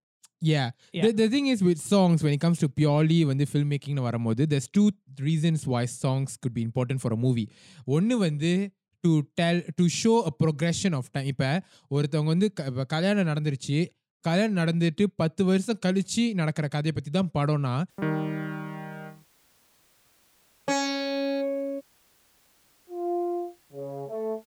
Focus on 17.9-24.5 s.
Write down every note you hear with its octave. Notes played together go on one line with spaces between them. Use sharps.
D#3 G3
C#4
F4
C#3
A3